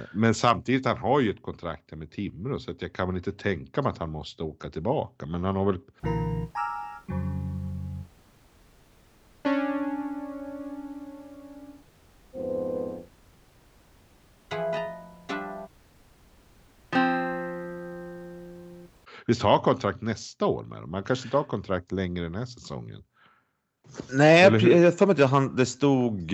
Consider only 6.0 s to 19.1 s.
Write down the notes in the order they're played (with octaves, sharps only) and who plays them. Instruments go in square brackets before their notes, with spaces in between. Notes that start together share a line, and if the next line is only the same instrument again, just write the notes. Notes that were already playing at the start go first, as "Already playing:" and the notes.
[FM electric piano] B1 A#2 D3 E3 A#4 A#5
G#5 A#5 D6 E6 F6
F2 C#3 F#3
[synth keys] C#4 D4
[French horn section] F2 G#2 B3 B4 C5
[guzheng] E3 F3 E4 G#4 B4 F#5
B4 D#5 A5 A#5
F3 G3 D4 B4 E5
[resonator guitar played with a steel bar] F3 C4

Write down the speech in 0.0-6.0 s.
Men samtidigt, han har ju ett kontrakt med Timrå så att jag kan väl inte tänka mig att han måste åka tillbaka. Men han har väl,